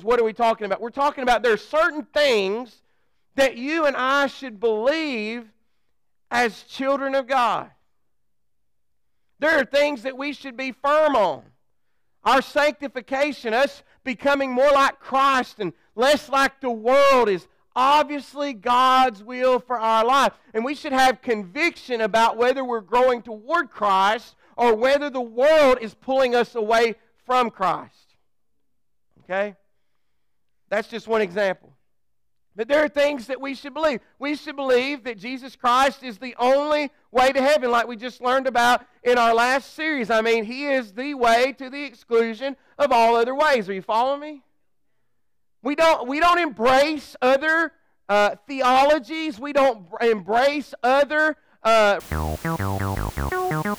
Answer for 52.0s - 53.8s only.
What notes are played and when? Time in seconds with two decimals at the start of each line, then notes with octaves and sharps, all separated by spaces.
52.11 D#2
52.45 E3
52.59 G2
52.80 G2
52.96 G#1
53.17 C#2
53.32 F#4
53.51 D#3
53.65 G#3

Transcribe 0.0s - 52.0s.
what are we talking about? We're talking about there are certain things that you and I should believe as children of God. There are things that we should be firm on. Our sanctification, us becoming more like Christ and less like the world, is obviously God's will for our life. And we should have conviction about whether we're growing toward Christ or whether the world is pulling us away from Christ. Okay? That's just one example. But there are things that we should believe. We should believe that Jesus Christ is the only way to heaven, like we just learned about in our last series. I mean, He is the way to the exclusion of all other ways. Are you following me? We don't, we don't embrace other uh, theologies. We don't embrace other uh,